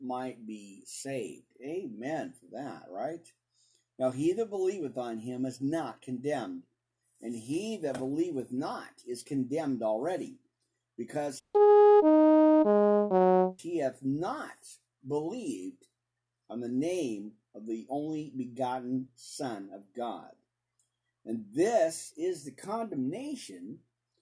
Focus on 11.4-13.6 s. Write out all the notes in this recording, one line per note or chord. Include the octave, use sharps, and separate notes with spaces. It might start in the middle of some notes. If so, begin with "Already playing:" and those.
G#4
D#4
G#3
F#3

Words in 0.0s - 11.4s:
might be saved. Amen for that, right? Now he that believeth on him is not condemned, and he that believeth not is condemned already, because